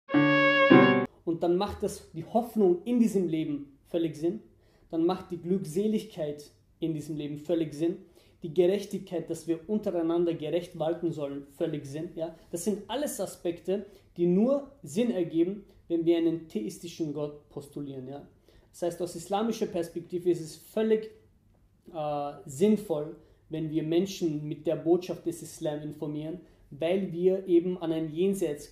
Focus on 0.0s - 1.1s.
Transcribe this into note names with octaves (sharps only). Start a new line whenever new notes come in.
D3 C#5
B2 G3 C4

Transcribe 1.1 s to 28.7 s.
und dann macht das die Hoffnung in diesem Leben völlig Sinn, dann macht die Glückseligkeit in diesem Leben völlig Sinn, die Gerechtigkeit, dass wir untereinander gerecht walten sollen, völlig Sinn. Ja? Das sind alles Aspekte, die nur Sinn ergeben, wenn wir einen theistischen Gott postulieren. Ja? Das heißt, aus islamischer Perspektive ist es völlig äh, sinnvoll, wenn wir Menschen mit der Botschaft des Islam informieren, weil wir eben an ein Jenseits